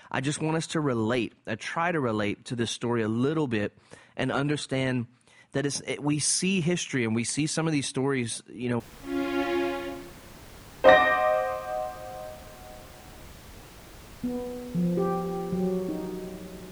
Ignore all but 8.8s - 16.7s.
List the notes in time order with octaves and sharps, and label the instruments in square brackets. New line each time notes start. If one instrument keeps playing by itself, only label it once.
[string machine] C#4 F4
[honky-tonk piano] C5 D#5 F#5 D6 A#6
[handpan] B3
F3
G4
F#3
D#4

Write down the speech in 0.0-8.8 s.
I just want us to relate, uh, try to relate to this story a little bit and understand that it's, it, we see history and we see some of these stories, you know,